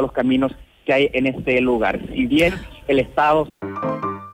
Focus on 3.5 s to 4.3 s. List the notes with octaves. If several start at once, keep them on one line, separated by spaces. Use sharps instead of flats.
G2
D6
D#3 A3 C4
C6
G2 D6